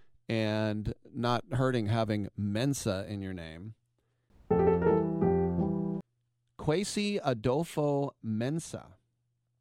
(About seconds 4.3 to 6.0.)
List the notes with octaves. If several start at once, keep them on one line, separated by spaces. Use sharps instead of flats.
F2 A4
G4
A4
A#4
E3 G3 A4
F2 G4
E3 G3